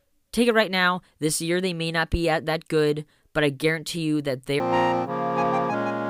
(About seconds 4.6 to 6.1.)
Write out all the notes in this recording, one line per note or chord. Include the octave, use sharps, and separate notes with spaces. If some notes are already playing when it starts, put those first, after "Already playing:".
Already playing: A#2 F3 C4
A#5
C#3 F3 A#3
G#5
G5
A#2 G#3 C#4 G#5
G#5